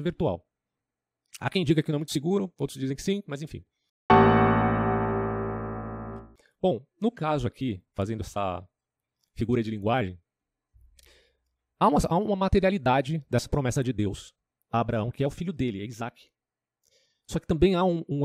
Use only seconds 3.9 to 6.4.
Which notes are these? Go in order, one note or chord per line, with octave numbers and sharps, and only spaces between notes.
A1 A#3 G4 F#5 A5 C#6